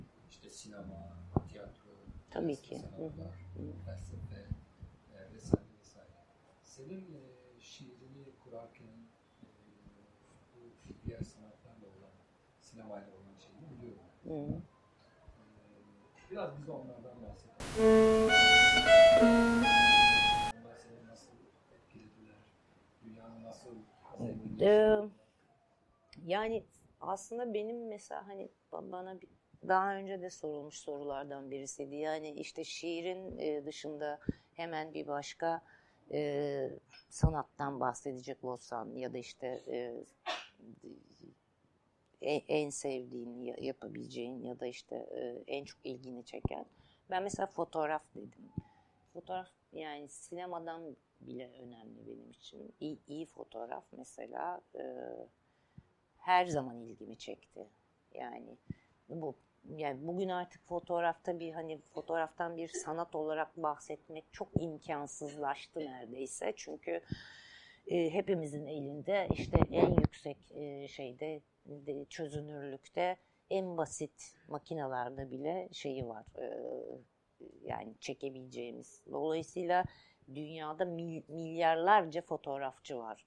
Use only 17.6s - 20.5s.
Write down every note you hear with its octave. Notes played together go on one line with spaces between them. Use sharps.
A3
F#5
E5
A#3
G#5